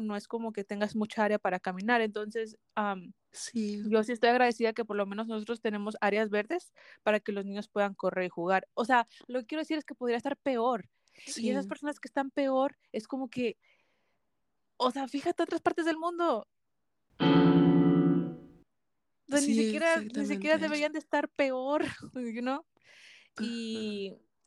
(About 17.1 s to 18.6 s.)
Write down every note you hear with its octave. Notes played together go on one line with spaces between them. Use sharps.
D3 E3 F3 B3 C#4 A4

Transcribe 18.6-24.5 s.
donde ni Sí, siquiera, ni siquiera deberían de estar peor, you know? Y